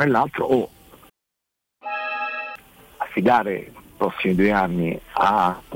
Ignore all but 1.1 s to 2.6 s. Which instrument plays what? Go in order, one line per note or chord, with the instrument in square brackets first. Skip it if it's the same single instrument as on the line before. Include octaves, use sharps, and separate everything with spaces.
[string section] D#5 E6 [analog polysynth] G#5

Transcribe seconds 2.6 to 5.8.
affidare i prossimi due anni a,